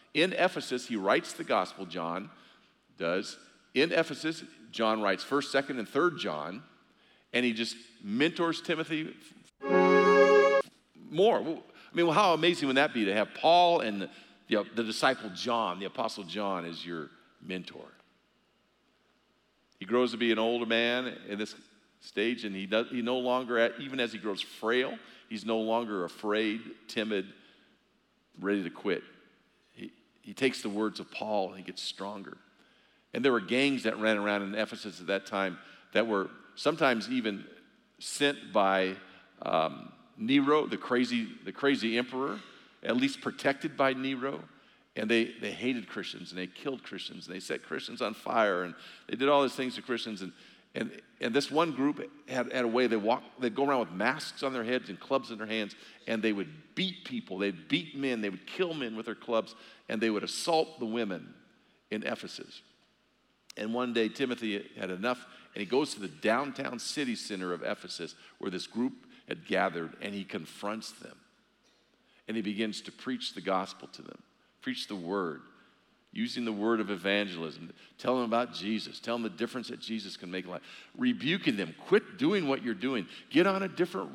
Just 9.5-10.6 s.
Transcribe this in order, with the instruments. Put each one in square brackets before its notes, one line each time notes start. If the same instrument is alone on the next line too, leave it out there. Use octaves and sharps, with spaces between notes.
[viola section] F#3 C#4 G#4 C#5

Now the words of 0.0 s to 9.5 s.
In Ephesus, he writes the gospel, John does. In Ephesus, John writes 1st, 2nd, and 3rd John, and he just mentors Timothy